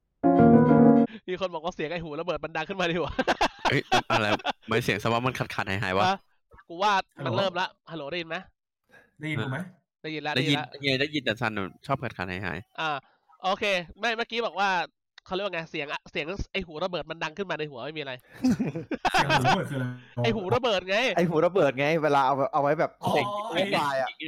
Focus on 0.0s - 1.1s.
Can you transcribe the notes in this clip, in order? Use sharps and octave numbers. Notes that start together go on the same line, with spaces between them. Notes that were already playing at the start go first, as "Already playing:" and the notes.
F3 C#4 F4
D#2 A#3
D#2 B3
A#3 C#4
B3
A#3 C#4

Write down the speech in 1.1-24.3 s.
มีคนบอกว่าเสียงไอ้หูระเบิดมันดังขึ้นมาดีกว่าเอ้ยอะไรไม่เสียงสว่ามันขาดขาดหายหายวะอะกูว่ามันฮัลโหลเริ่มละฮัลโหลได้ยินไหมได้ยินดูไหมได้ยินแล้วได้ได้ยิยินนแล้วได้ยินได้ยินแต่ซันชอบขาดขาดหายหายอ่าโอเคไม่เมื่อกี้บอกว่าเขาเรียกว่าไงเสียงอะเสียงไอ้หูระเบิดมันดังขึ้นมาในหัวไม่มีอะไรเสียงหูระเบิดคืออะไรไอ้หูระเบิดไงไอหูระเบิดไง เวลาเอาเอาไว้แบบอ๋อข่มไอ้โอเวอร์ไฟล์อะ